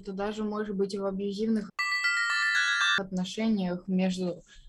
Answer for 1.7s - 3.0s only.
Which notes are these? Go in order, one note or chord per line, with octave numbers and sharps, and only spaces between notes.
D6 B6
B6
F6 B6
A#6
D6 A6
A6
F#6 G#6
G#6
D6 G6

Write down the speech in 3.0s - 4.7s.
отношениях между